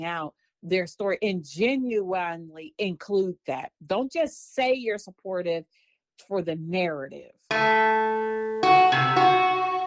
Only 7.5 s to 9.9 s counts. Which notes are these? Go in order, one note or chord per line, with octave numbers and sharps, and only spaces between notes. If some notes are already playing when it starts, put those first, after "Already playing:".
A3
F#4
C3
F#4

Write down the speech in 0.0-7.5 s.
out their story and genuinely include that. Don't just say you're supportive for the narrative